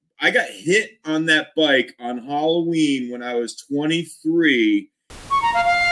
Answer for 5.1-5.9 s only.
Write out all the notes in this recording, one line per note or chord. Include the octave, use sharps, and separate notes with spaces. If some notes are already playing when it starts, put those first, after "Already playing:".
C#6
A#5
F5
F5